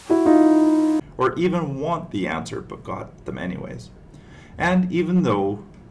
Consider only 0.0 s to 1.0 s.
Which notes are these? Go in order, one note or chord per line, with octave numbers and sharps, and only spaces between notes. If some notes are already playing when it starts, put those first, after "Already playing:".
E4 F#4
D#4 F4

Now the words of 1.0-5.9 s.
or even want the answer but got them anyways. And even though